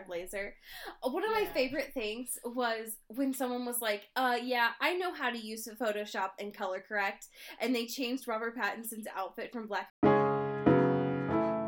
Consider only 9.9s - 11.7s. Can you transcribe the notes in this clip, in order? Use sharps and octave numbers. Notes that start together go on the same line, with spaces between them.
C#3 G#3 C#4 G#4
C#3 F#3 B3
E3 A3 E4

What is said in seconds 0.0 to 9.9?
blazer. Uh, One of my favorite things was when someone was like, "Uh, yeah, I know how to use Photoshop and color correct," and they changed Robert Pattinson's outfit from black